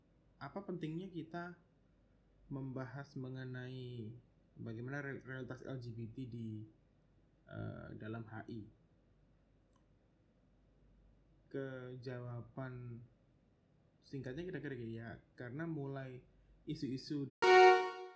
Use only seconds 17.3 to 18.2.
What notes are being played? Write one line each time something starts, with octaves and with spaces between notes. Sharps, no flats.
F#4 A#4